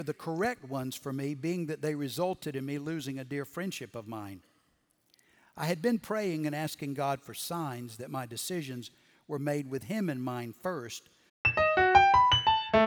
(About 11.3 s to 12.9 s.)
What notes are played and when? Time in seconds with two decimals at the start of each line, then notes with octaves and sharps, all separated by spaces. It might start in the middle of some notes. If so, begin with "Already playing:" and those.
11.45 E7
11.57 D#5
11.77 F#4
11.95 G5
12.14 B5
12.32 F#7
12.47 A5
12.74 A3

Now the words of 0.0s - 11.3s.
the correct ones for me, being that they resulted in me losing a dear friendship of mine. I had been praying and asking God for signs that my decisions were made with Him in mind first,